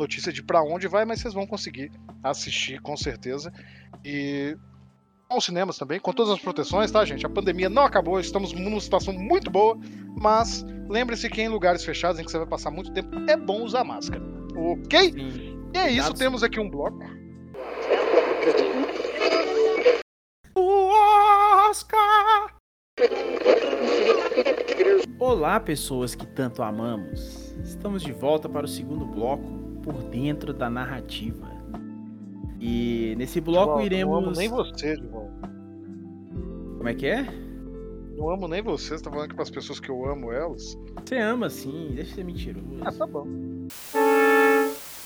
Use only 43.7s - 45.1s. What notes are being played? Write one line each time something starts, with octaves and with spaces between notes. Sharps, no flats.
C#4 D4 A4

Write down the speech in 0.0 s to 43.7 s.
notícia de para onde vai, mas vocês vão conseguir assistir com certeza. E aos cinemas também, com todas as proteções, tá, gente? A pandemia não acabou, estamos numa situação muito boa, mas lembre-se que em lugares fechados em que você vai passar muito tempo, é bom usar máscara, ok? Sim. E é isso, temos aqui um bloco. Olá, pessoas que tanto amamos. Estamos de volta para o segundo bloco, por dentro da narrativa. E nesse bloco Não amo iremos. nem você, Dival. Como é que é? Não amo nem você, você tá falando que para as pessoas que eu amo elas. Você ama sim, deixa de ser mentiroso. Ah, tá bom.